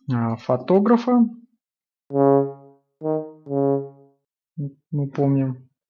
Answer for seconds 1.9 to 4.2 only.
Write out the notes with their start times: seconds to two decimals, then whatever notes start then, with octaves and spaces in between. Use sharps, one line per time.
2.13 C#3
3.03 D#3
3.48 C#3